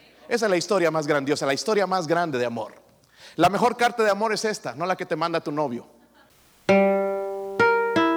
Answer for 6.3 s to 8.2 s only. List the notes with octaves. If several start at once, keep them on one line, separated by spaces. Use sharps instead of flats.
G3
A#4
E4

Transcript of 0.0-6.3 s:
Esa es la historia más grandiosa, la historia más grande de amor. La mejor carta de amor es esta, no la que te manda tu novio